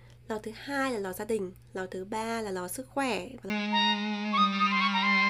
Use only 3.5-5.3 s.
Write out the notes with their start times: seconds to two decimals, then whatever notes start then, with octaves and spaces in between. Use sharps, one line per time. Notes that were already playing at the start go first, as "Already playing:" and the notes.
Already playing: G#3
3.72 A#5
4.33 C#6
4.38 G3 D#6
4.60 D#6
4.71 C6
4.81 C#6
4.94 A#5
5.03 C6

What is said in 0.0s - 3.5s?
lò thứ hai là lò gia đình, lò thứ ba là lò sức khỏe và